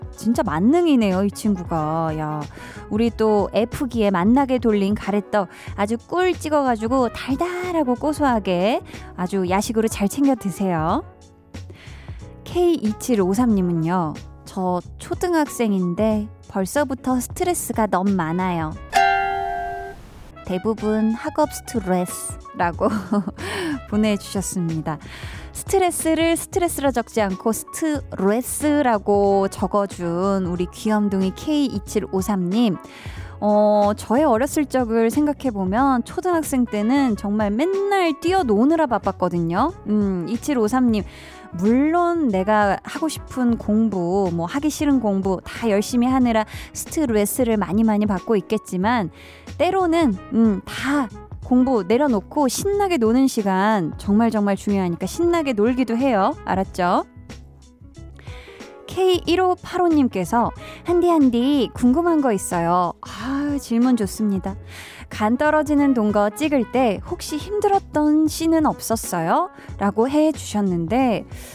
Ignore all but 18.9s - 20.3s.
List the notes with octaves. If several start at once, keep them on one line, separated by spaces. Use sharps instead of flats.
G4 F5 G#5 A5